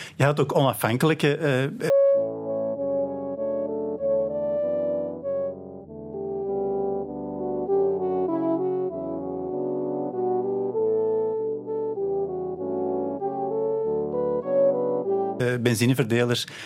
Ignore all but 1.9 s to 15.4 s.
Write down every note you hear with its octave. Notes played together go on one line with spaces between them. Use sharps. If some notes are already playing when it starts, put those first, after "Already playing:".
Already playing: C#5
A2 E3 A3 C#4
C#5
F#2 C#3 G3 C#4 C#5
C#5
F#2 C#3 F#3 A3 D4 C#5
A4
E2 D3 A3 C#5
D5
F#2 E3 B3 D4
F#2 C#3 G3 C#5
E2 D3 A3
G4
D2 C#3 G3 B3
D2 D3 G3 B3 D4
F#4
F#2 D3 F#3 C#4 G4
F#4
C#3 F#3 C#4 E4
F#4
E2 C#3 F#3 C#4 E4
F#4
C#3 F#3 B3 D4
B2 G3 B3 D4 F#4
G4
A2 E3 B3 A4
B2 G3 D4
A4
E2 C#3 E3 G3 G4
F#4
G2 E3 A3 C#4 F#4
C#3 F#3 A3 C#4 G4
A4
D2 D3 F#3 A3
B4
C#3 F#3 B3 D4 C#5
B4
A2 G3 C#4 G4